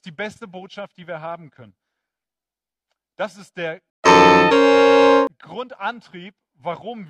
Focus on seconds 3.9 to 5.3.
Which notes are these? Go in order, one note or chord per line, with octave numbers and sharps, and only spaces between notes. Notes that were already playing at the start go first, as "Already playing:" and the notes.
F#2 D#3 F3 A4 D#5 A5
C#4 A#4 C5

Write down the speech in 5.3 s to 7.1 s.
Grundantrieb, warum